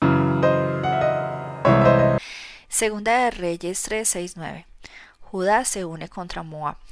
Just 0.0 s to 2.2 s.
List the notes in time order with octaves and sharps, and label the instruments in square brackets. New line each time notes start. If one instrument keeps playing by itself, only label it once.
[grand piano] F#2 C#3 E3
C5 D#5
F#5
E5
D#5 F#5
C2 C3 E3 G#3 C#5 E5
E5
C5 D#5
D#5